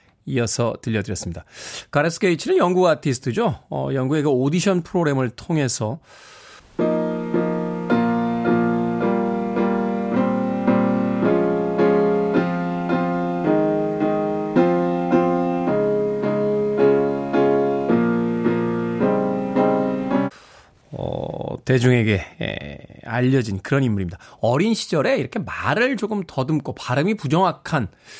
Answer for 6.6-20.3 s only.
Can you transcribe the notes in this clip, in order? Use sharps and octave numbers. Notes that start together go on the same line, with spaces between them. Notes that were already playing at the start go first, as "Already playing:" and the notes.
F3 A#3 D#4
F3 A#3 D#4
A#2 F3 A#3 F4
A#2 F3 A#3 F4
G3 A#3 F4
G3 A#3 F4
A#2 G3 C4
A#2 G3 C4
F3 G#3 C#4 F4
F3 G#3 C#4 F4
F3 C4 F4
F3 C4 F4
D#3 G#3 D#4
D#3 G#3 D#4
F3 C4 F4
F3 C4 F4
C#3 G#3 D#4
C#3 G#3 D#4
C#3 G#3 C#4 F4
C#3 G#3 C#4 F4
A#2 F3 A#3
A#2 F3 A#3
C#3 G3 C4 D#4
C#3 G3 C4 D#4
C3 G3 C#4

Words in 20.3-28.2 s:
어, 대중에게 에, 알려진 그런 인물입니다. 어린 시절에 이렇게 말을 조금 더듬고 발음이 부정확한